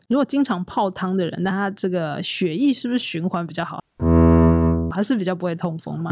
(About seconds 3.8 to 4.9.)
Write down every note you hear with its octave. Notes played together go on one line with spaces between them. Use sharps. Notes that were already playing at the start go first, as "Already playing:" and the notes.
E2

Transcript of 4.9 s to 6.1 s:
他是比较不会痛风吗？